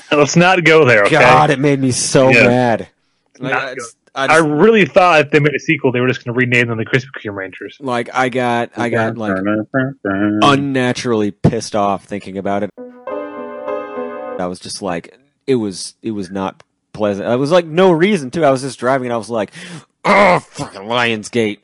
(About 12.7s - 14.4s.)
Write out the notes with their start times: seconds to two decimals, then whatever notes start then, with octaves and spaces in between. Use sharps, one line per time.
12.78 B3
13.07 D4 G#4 C5
13.37 B3
13.66 D4 G#4 C5
13.96 B3